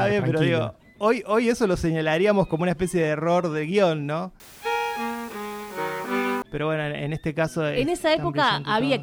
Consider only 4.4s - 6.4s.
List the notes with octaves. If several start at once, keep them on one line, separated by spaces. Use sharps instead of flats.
A#4 G#5
A#3
G#3
D#3 F#3
G3 B3